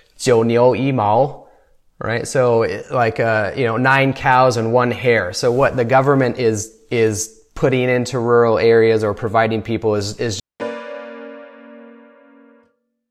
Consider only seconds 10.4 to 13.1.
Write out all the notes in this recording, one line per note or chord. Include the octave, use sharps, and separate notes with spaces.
A#3 C#4 B4 D5